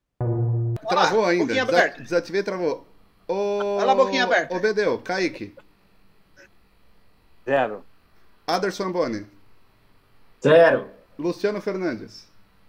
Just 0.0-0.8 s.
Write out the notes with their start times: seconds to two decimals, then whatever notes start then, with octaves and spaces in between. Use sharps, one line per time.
0.21 B2
0.25 A#2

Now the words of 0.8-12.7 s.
Travou ainda. Desativei, travou. Olha a boquinha aberta. Ô, Bedeu, Kaique. Zero. Aderson Boni. Zero. Luciano Fernandes.